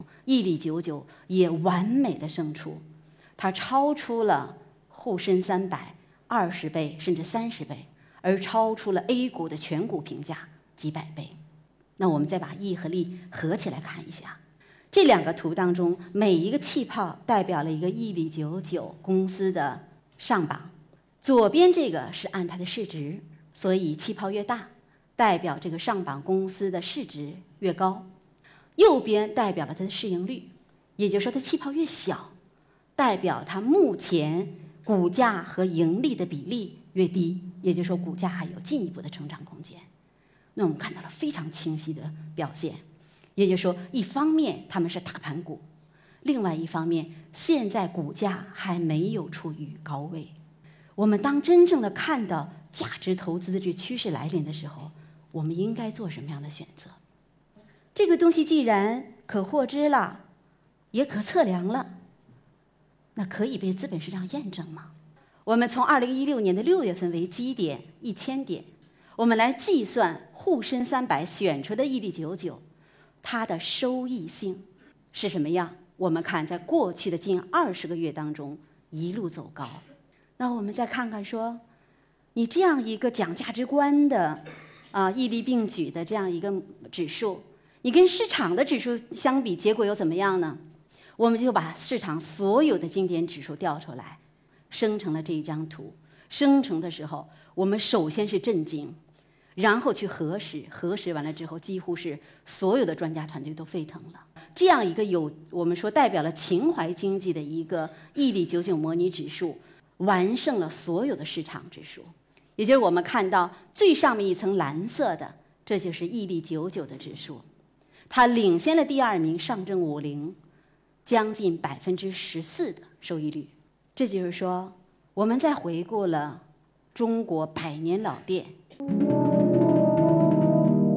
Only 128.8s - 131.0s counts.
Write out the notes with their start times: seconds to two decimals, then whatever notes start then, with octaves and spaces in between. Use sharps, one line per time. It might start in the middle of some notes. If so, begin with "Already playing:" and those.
Already playing: C#4
128.88 F3 G#3
129.00 D4
129.10 C3 D#4
129.25 D4
129.32 F3 G#3
129.40 D4
129.53 C3 E4
129.61 D#4
129.69 D4
129.76 F3 G#3 D#4
129.97 D#3 E4
130.08 E4
130.20 G3 A#3 D#4
130.31 D#4
130.41 D#3 E4
130.64 G3 A#3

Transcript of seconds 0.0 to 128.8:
毅力九九也完美的胜出，它超出了沪深三百二十倍甚至三十倍，而超出了 A 股的全股评价几百倍。那我们再把毅和利合起来看一下，这两个图当中，每一个气泡代表了一个毅力九九公司的上榜。左边这个是按它的市值，所以气泡越大，代表这个上榜公司的市值越高。右边代表了它的市盈率，也就是说它气泡越小，代表它目前股价和盈利的比例越低，也就是说股价还有进一步的成长空间。那我们看到了非常清晰的表现，也就是说，一方面他们是大盘股，另外一方面现在股价还没有处于高位。我们当真正的看到价值投资的这趋势来临的时候，我们应该做什么样的选择？这个东西既然可获知了，也可测量了，那可以被资本市场验证吗？我们从二零一六年的六月份为基点一千点，我们来计算沪深三百选出的毅力九九，它的收益性是什么样？我们看在过去的近二十个月当中一路走高，那我们再看看说，你这样一个讲价值观的啊毅力并举的这样一个指数。你跟市场的指数相比，结果又怎么样呢？我们就把市场所有的经典指数调出来，生成了这一张图。生成的时候，我们首先是震惊，然后去核实，核实完了之后，几乎是所有的专家团队都沸腾了。这样一个有我们说代表了情怀经济的一个毅力九九模拟指数，完胜了所有的市场指数。也就是我们看到最上面一层蓝色的，这就是毅力九九的指数。它领先了第二名上证五零，将近百分之十四的收益率。这就是说，我们在回顾了中国百年老店，